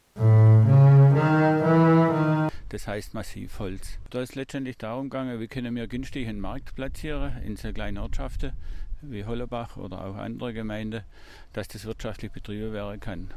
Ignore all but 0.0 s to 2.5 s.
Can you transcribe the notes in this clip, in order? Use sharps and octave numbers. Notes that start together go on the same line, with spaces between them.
A2
C#3
D#3
E3
D#3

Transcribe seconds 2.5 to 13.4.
das heißt Massivholz. Da ist letztendlich darum gegangen, wie können wir günstig einen Markt platzieren in so kleinen Ortschaften wie Hollebach oder auch andere Gemeinden, dass das wirtschaftlich betrieben werden kann.